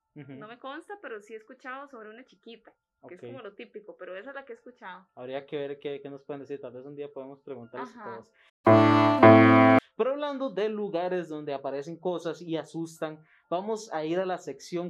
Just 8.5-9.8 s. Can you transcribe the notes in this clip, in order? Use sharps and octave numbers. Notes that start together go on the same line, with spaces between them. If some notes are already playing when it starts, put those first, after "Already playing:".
A2 D4
A2 C4